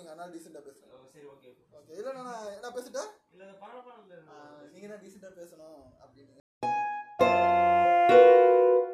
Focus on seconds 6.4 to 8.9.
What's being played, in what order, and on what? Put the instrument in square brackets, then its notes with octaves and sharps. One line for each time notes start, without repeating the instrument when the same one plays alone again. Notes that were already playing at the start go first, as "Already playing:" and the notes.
[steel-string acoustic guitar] G#5
[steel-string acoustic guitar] F#2 C5 A5 [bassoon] F4
[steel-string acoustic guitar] F#4 A#4 B4